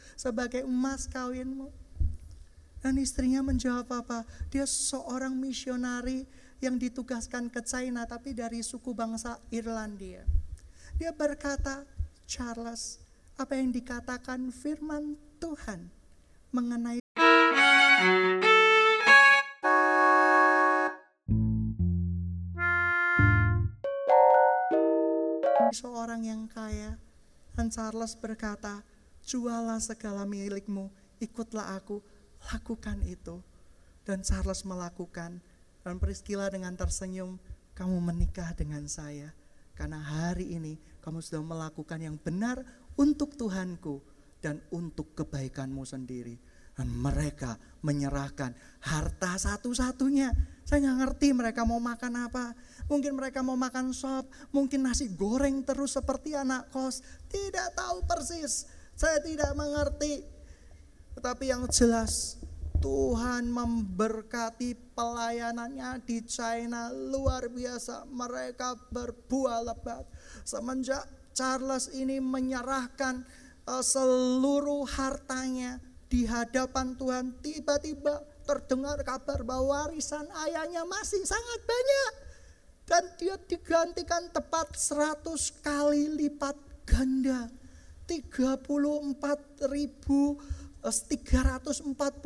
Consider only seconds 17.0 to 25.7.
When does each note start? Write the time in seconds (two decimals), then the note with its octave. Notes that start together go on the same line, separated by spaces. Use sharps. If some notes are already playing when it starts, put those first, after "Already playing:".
17.17 E4 A#4
17.54 C#4 F#5
18.01 F#3
18.41 A4
19.02 C#5 G#5
19.64 D#4 F#4 C#5 G#5
21.28 A1 A2
21.79 F2
22.57 F4
23.19 E1 G#2 D4
23.84 C#5
24.07 C5 D5 F#5 A5 A#5
24.30 F#5 F#6
24.71 E4 G4 A#4 D#5
25.43 C#5 D5 F5
25.56 A#3 E5 G#5